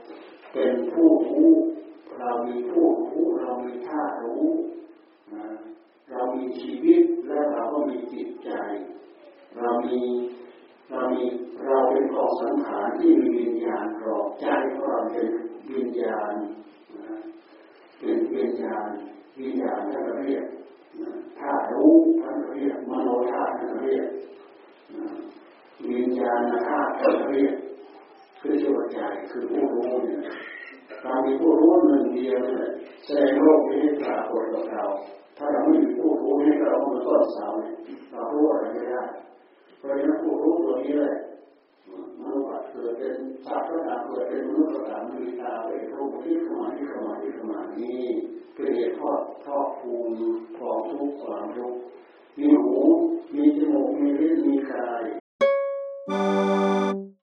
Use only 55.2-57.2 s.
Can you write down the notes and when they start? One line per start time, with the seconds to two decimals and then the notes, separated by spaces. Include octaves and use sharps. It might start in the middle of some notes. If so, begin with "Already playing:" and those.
55.41 C#5
56.09 G3 B3 D4 D6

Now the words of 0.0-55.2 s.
เป็นผู้รู้เรามีผู้รู้เรามีท่ารู้เรามีชีวิตและเราก็มีจิตใจเรามีเรามีเราเป็นกองสังขารที่มีวิญญาณกรอบใจของเราเป็นวิญญาณเป็นวิญญาณวิญญาณท่านเรียกถ้ารู้ท่านเรียกมโนธาตุท่านเรียกวิญญาณธาตุท่านเรียกคือจิตใจคือผู้รู้เนี่ยเรามีผู้รู้หนึ่งเดียวเนี่ยแสดงโลกนี้ปรากฏกับเราถ้าเราไม่มีผู้รู้ให้เราเป็นต้นเสาเนี่ยเรารู้อะไรไม่ได้พราะฉะนั้นผู้รู้ตัวนี้เลยมนุษย์เกิดเป็นสัตว์ก็ตามเกิดเป็นมนุษย์ก็ตามมีตาเป็นรูปที่ขมาที่ขมาที่ขมานี่เป็นเหตุทอดทอดภูมิพร้อมทุกข์ความทุกข์มีหูมีจมูกมีลิ้นมีกาย